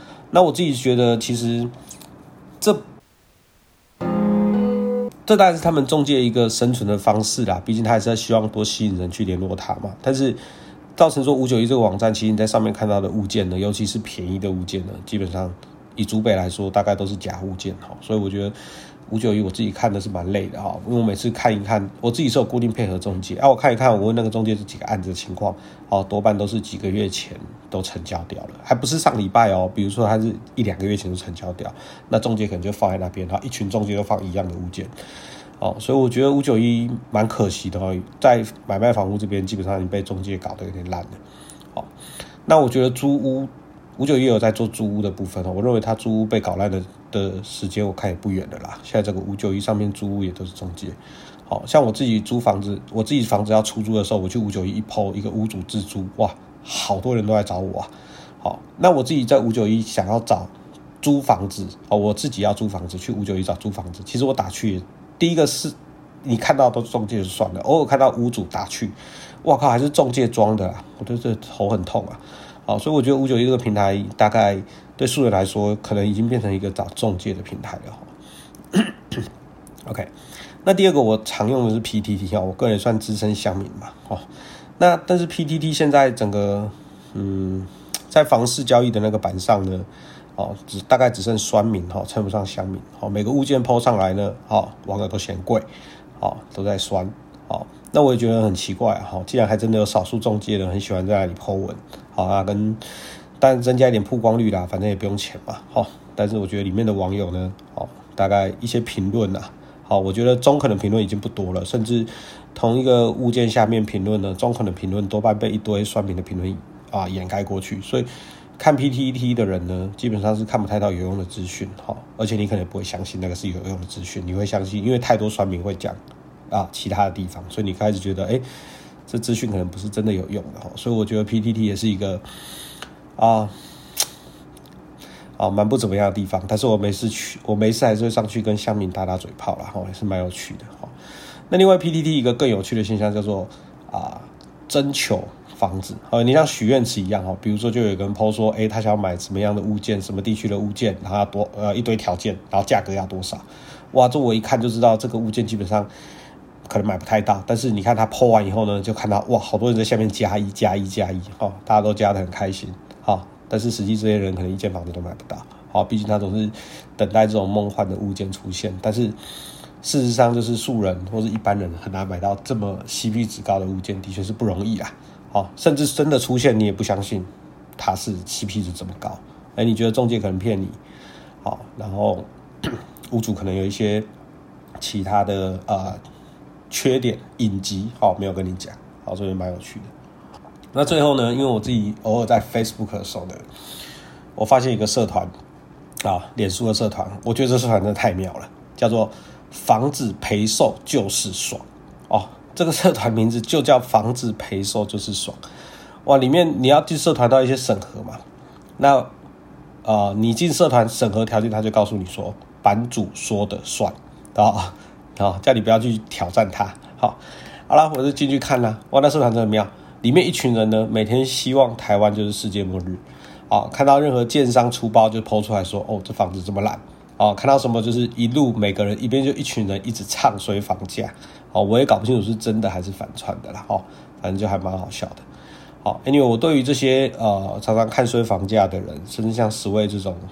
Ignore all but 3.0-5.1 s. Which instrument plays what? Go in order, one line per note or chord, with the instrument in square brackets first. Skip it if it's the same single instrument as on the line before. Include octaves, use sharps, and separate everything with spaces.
[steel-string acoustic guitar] F2 F3 D#4 [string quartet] G#3
[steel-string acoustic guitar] B3 F#5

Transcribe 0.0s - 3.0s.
那我自己觉得，其实这。